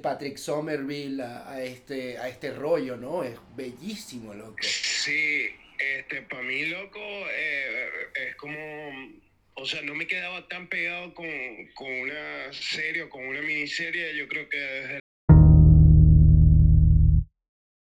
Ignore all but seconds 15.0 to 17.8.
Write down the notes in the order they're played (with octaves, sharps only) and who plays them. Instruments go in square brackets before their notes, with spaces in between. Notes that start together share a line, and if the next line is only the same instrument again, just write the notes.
[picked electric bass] D#1 A1 D#2 D#3